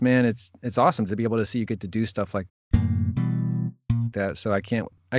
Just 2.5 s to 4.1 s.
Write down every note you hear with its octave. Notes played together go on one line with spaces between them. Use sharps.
F#2 A2 D3 A#3
B2 E3 G3
A#2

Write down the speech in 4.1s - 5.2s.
that. So I can't I